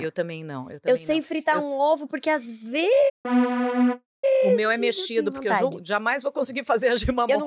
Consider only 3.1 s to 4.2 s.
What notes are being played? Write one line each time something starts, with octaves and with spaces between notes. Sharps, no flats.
B3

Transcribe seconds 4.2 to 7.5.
O meu é eu mexido, porque eu jamais vou conseguir fazer a gema Eu não